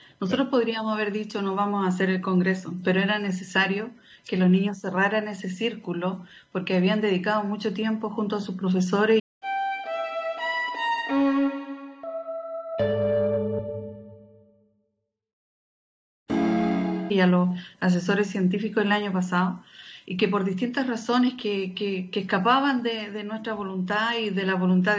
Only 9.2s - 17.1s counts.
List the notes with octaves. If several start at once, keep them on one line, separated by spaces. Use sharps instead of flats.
G5
E5
B5
A#5
C#4
E5
G#2 G#3 A4 D5
C#2 F#3 A3 E4 G#4 F5